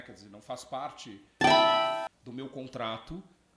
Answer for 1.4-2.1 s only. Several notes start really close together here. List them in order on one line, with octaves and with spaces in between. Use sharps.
A5 G5 E5 B5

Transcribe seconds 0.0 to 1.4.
Quer dizer, não faz parte